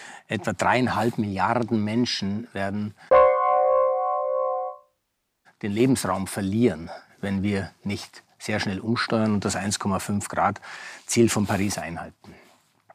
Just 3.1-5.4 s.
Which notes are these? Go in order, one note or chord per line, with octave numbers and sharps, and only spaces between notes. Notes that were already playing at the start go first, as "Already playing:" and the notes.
C5 D5 F#5 C6 C#6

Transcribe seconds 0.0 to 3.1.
etwa dreieinhalb Milliarden Menschen werden